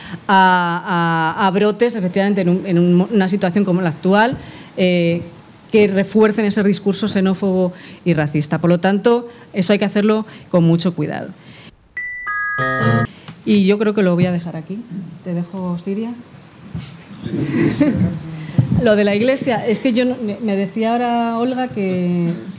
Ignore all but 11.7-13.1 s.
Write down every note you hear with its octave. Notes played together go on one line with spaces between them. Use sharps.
B6
D#6 G#6
C3 D#6 A#6
D2 A#2 F3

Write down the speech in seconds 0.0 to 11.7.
a, brotes, efectivamente, en, una situación como la actual, eh, que refuercen ese discurso xenófobo y racista. Por lo tanto, eso hay que hacerlo con mucho cuidado.